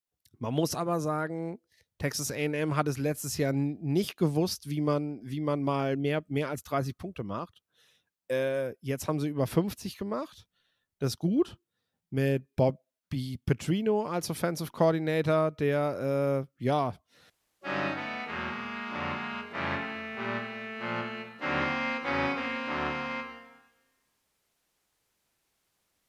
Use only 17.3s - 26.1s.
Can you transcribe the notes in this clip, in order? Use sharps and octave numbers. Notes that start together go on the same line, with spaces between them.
G2 D3 F#3 C#4 D#4
A3 B3
E2 B2 F#3 G#3 A#3
F2 D3 F#3
F2 C#3 E3 G3 A3
A#2 G3
A#2 F3
D#2 D3 F#3 A#3 C4
E2 C#3 F#3 B3 C#4
A#3 C4
D2 D3 F#3